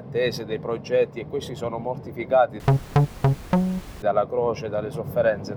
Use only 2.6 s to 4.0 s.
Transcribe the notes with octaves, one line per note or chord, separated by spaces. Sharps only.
C#3
D3
C#3
F#3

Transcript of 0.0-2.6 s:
attese, dei progetti e questi sono mortificati